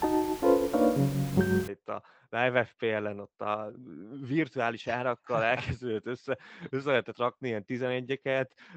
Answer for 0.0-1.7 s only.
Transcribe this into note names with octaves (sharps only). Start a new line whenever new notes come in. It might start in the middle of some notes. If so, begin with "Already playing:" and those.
D#4 F#4 A5
C#4 F4 A4 B4 C5
A#3 D4 D#4 B4 C#5 F5
C#3 F#3
G2 F#3 G#3 F#4 G6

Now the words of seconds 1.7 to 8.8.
itt a Live FPL-en ott a virtuális árakkal elkezdődött össze, össze lehetett rakni ilyen 11-eket,